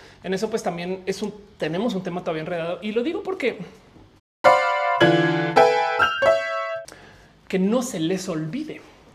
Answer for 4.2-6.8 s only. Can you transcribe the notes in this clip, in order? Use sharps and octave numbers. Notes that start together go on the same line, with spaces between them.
C5 D5 F5 F#5 B5
D3 E3 D4 F4 G#6 F#7
A4 B4 E5 G5 G#5
E6 F6 G6 F7
C#5 E5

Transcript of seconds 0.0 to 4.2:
en eso, pues también es un, tenemos un tema todavía enredado y lo digo porque